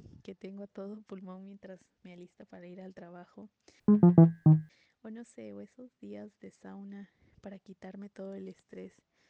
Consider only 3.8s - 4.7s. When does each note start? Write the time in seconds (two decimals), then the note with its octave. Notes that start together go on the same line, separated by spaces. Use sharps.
3.88 G#3
4.03 F3
4.18 E3
4.46 D#3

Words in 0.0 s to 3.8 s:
que tengo a todo pulmón mientras me alista para ir al trabajo,